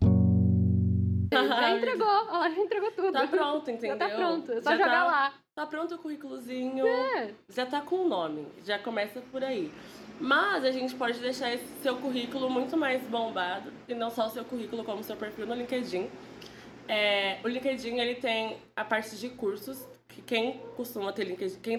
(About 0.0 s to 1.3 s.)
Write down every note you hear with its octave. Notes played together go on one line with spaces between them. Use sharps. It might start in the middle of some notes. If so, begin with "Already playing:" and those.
F#2 A#2 F#3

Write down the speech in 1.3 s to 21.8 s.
Já entregou. Ela já entregou tudo. Tá pronto, entendeu? Já tá pronto. É só Já jogar tá- lá. Tá pronto o currículozinho. É. já tá com o nome, já começa por aí. Mas a gente pode deixar esse seu currículo muito mais bombado, e não só o seu currículo, como o seu perfil no LinkedIn. É, o LinkedIn ele tem a parte de cursos, que quem costuma ter LinkedIn, quem